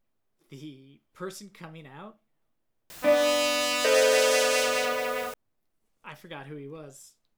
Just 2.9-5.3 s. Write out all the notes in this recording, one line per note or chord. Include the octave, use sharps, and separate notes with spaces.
B3 D4
A4 C5 D#5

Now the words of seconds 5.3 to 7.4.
I forgot who he was,